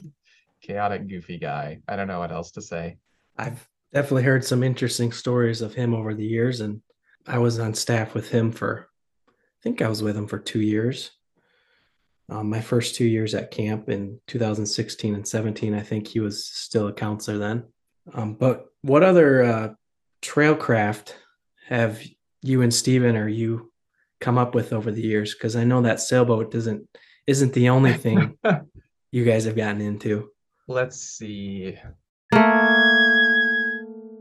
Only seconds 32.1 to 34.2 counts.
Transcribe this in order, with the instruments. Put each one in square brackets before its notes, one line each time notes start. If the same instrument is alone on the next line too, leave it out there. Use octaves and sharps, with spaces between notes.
[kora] A3 A#3 [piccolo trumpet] G#6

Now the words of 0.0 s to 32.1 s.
Chaotic, goofy guy. I don't know what else to say. I've definitely heard some interesting stories of him over the years. And I was on staff with him for, think I was with him for two years. Um, my first two years at camp in 2016 and 17, I think he was still a counselor then. Um, but what other uh, trailcraft have you and Steven or you come up with over the years? Because I know that sailboat doesn't isn't the only thing you guys have gotten into. Let's see.